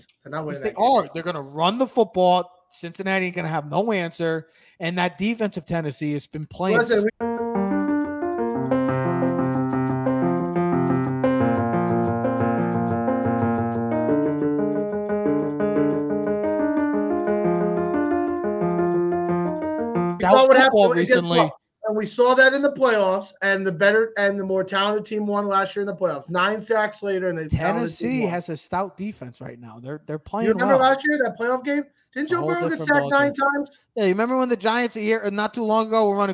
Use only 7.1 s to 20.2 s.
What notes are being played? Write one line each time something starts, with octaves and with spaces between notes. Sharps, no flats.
A#3
A#3
G3
D4
D4
D4
F4
A#3
C3
C4
C3
F3
C4
C3
C3
C3
C3
C4
F3
F3
F3
C3
C3
C3
C4
A#2
A#2
F3
A#2
A#2
C4
A#2
F3
A#2
A#2
C4
A#2
A#2
A#2
A#2
D#4
D3
D3
D3
G#3
G#3
G#3
G#3
D3
D3
G#3
D3
D3
G#3
G#3
D#4
D4
D4
G#3
F4
G#3
F3
G#3
F4
D4
F4
F4
G#3
F3
F4
F3
F4
F3
D#4
D#4
A#3
F3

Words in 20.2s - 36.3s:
stout what football recently. And we saw that in the playoffs, and the better and the more talented team won last year in the playoffs. Nine sacks later, and the Tennessee has a stout defense right now. They're they're You playing remember well. last year that playoff game? Didn't Joe Burrow get sacked nine game. times? Yeah, you remember when the Giants a year uh, not too long ago were running